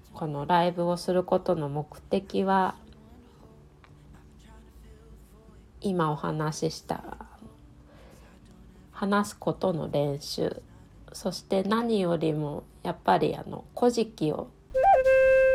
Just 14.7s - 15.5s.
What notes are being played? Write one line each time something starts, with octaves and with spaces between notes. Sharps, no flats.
C5
G5
C5
C5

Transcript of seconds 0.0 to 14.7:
このライブをすることの目的は今お話しした話すことの練習そして何よりもやっぱりあの「古事記」を